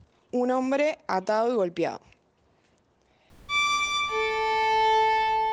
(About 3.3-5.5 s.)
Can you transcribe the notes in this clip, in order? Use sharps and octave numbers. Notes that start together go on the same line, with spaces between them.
D6
A4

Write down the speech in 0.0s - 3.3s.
un hombre atado y golpeado.